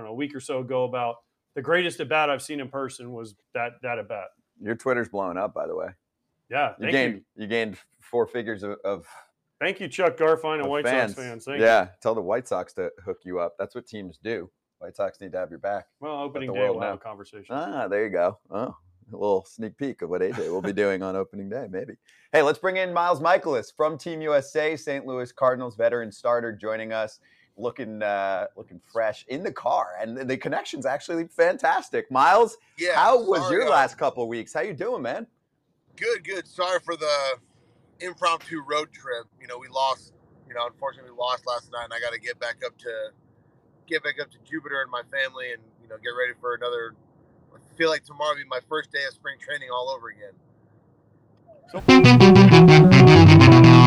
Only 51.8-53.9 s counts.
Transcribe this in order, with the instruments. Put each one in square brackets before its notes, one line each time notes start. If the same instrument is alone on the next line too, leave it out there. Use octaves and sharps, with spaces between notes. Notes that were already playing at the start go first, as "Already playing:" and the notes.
[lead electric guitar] C4 [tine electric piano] F#4
[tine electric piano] B2 [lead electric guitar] B3
[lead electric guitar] G3 [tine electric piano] F#4
[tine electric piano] B2 [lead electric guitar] G3
[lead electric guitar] E3 [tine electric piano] F#4
[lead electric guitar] D#3 [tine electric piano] F#4
[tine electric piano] F#3
[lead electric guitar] C3
[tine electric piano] F#4
[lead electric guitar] D#3
[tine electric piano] G2 [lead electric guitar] E3
[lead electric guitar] D#3
[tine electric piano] E4
[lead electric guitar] C3
[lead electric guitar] B2 [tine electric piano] E4
[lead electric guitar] B2 [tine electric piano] E3